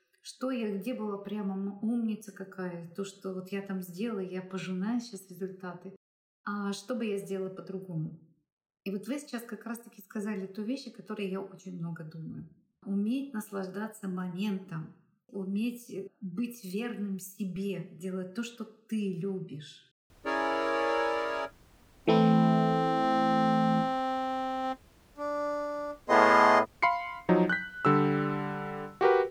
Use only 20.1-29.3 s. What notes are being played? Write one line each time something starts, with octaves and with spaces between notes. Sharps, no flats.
C#4 E4 G#4 A#4 C#5 D5
E3 A3 C4 E4
D4
A2 B3 G#4 D#5 C6
F5 B5 C6 C7 C#7
F3 F#3 D#4
F#6 G6 B6
D3 G3 E6
F#4 G4 A#4 B4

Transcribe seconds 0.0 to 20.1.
что я, где была прямо умница какая, то, что вот я там сделала, я пожинаю сейчас результаты, а что бы я сделала по-другому. И вот вы сейчас как раз-таки сказали ту вещь, о которой я очень много думаю. Уметь наслаждаться моментом, уметь быть верным себе, делать то, что ты любишь,